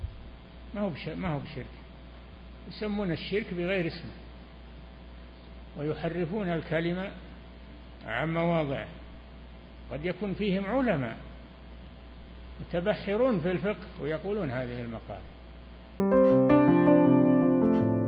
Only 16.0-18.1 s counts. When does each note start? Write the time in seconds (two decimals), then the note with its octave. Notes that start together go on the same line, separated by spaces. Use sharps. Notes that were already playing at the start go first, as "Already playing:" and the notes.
Already playing: G3
16.11 C4 C5
16.30 C3
16.49 C3 D4 D5
16.68 F3
16.86 C4 D4 D5
17.05 C3
17.24 C3
17.42 F3
17.61 A3
17.80 A2